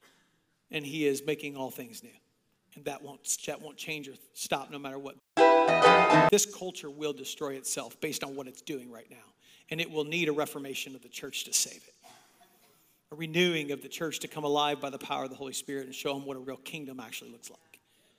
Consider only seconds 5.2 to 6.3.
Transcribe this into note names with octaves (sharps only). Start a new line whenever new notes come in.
E4 G4 B4
E2 D#5
F#2 F3 G4 A4 B4 D#5
E2 D#3 C4 D#4 E5 A5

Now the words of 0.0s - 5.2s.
and He is making all things new. And that won't, that won't change or stop no matter what.